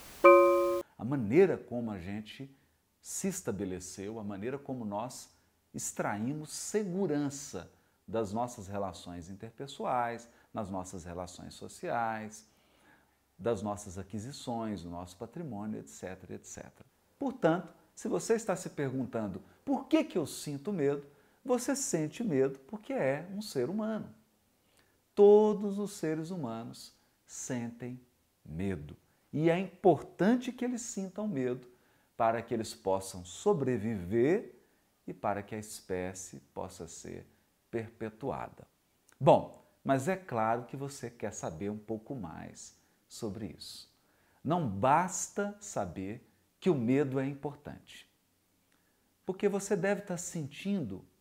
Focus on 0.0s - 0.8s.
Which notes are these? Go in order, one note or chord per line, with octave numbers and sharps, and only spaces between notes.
F4 C#5 C6 D#6 D7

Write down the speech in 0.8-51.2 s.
a maneira como a gente se estabeleceu, a maneira como nós extraímos segurança das nossas relações interpessoais, nas nossas relações sociais, das nossas aquisições, do nosso patrimônio, etc, etc. Portanto, se você está se perguntando por que, que eu sinto medo, você sente medo porque é um ser humano. Todos os seres humanos sentem medo. E é importante que eles sintam medo para que eles possam sobreviver e para que a espécie possa ser perpetuada. Bom, mas é claro que você quer saber um pouco mais sobre isso. Não basta saber que o medo é importante. Porque você deve estar sentindo,